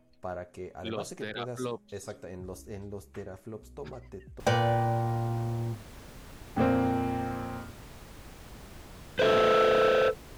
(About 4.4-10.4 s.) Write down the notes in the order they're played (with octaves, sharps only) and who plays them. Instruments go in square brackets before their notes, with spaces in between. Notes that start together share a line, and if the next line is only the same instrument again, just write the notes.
[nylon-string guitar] A#2 B4 D5 G5
[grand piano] F2 A#2 A#3 C4
[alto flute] A4 [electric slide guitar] B4 C5 E5